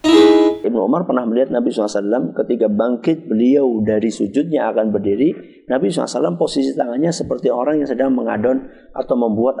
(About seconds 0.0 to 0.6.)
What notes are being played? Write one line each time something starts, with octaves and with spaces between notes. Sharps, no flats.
D#4 E4 G#4 B4